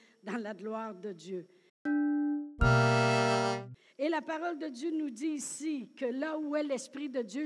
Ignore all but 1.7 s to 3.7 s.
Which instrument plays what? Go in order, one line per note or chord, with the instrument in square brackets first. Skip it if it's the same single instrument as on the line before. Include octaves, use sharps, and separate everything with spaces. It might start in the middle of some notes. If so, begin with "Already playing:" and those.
[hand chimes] D4
[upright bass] B2 [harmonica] G3 E5 [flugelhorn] A#3 [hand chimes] F6